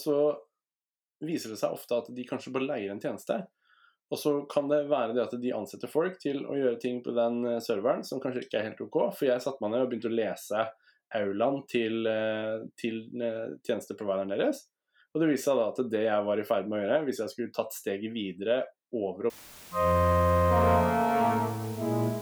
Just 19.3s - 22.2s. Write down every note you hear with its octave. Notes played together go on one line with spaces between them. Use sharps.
F2 C5 D#5
C#3 A3 A#3
A2
A#2 G#3 E4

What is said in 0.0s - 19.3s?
så viser det seg ofte at de kanskje bare leier en tjeneste. Og så kan det være det at de ansetter folk til å gjøre ting på den eh, serveren som kanskje ikke er helt OK. For jeg satte meg ned og begynte å lese aulaen til, eh, til eh, tjenesteprovideren deres. Og det viste seg da at det jeg var i ferd med å gjøre, hvis jeg skulle tatt steget videre over